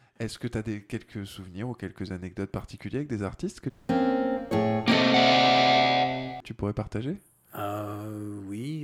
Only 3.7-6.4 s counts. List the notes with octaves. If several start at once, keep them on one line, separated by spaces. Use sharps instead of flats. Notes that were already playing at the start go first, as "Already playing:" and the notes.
A#3 C4 C#4
A2 G#4 C#5
C3 A#3 A4 C5 D#5
D5 E5 F#5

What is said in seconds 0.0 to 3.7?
Est-ce que tu as des, quelques souvenirs ou quelques anecdotes particulières avec des artistes que